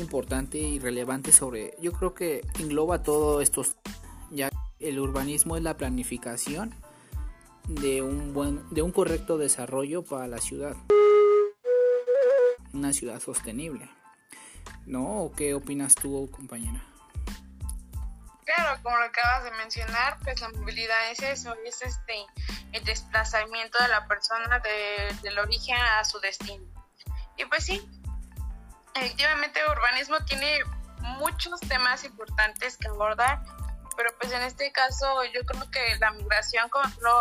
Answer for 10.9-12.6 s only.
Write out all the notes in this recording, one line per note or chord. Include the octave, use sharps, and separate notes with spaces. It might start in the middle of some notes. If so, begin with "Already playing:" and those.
Already playing: G#4
B4
B4
C#5
B4
C#5
B4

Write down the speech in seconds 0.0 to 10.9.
importante y relevante sobre, yo creo que engloba todo estos, ya el urbanismo es la planificación de un buen, de un correcto desarrollo para la ciudad,